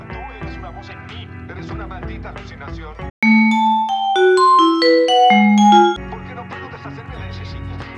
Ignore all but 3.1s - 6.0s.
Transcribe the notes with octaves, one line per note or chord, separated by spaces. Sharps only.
A3
A5
G5
F#4
C6
E4
B4
F#5
G#3
G#5
F4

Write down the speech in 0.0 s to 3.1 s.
Tú eres una voz en mí. Eres una maldita alucinación.